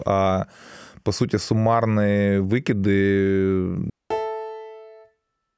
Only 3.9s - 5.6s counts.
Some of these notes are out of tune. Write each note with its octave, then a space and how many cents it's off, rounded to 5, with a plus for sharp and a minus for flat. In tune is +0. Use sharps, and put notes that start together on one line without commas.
A4 -5 E5 +0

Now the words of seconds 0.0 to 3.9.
А по суті, сумарні викиди